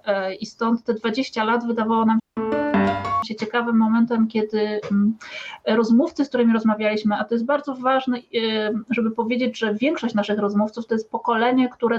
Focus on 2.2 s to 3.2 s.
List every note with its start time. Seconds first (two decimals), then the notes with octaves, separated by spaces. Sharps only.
2.37 A3
2.52 D4
2.74 G2
2.87 F5
3.05 C#6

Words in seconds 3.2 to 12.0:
się ciekawym momentem, kiedy mm, rozmówcy, z którymi rozmawialiśmy, a to jest bardzo ważne, y, żeby powiedzieć, że większość naszych rozmówców to jest pokolenie, które